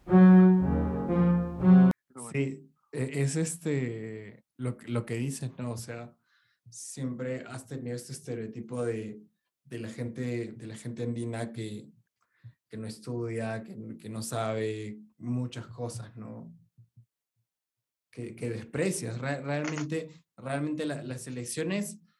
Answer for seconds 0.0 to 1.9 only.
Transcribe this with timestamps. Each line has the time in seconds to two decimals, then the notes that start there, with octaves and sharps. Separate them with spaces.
0.09 F#3
0.60 D#2 C#3
1.10 F3
1.59 C3 F#3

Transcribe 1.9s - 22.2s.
Sí, e, es este, lo, lo que dices, ¿no? O sea, siempre has tenido este estereotipo de, de la, gente, de la gente andina que, que no estudia, que, que, no sabe muchas cosas, ¿no? Que, que desprecias. realmente, realmente las elecciones